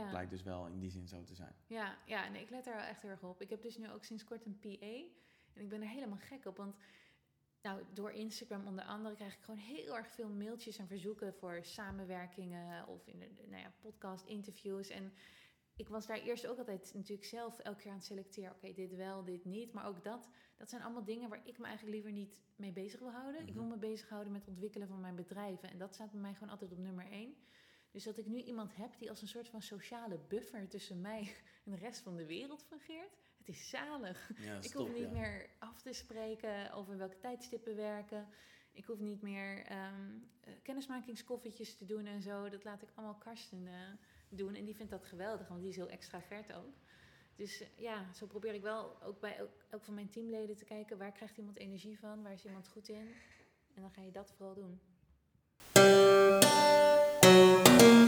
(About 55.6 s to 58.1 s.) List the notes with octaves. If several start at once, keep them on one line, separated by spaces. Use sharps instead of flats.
G3
D4
F#3
E2
A#3